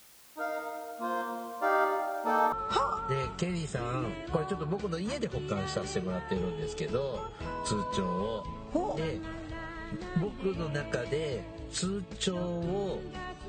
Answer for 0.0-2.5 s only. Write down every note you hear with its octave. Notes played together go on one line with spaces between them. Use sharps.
D#4 A#4 F5
A#3 F4 C5
D#4 G4 D5 F5
A#3 D#4 A4 D5 G5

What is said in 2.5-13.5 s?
は、でケリーさんこれちょっと僕の家で保管させてもらってるんですけど通帳を。で僕の中で通帳を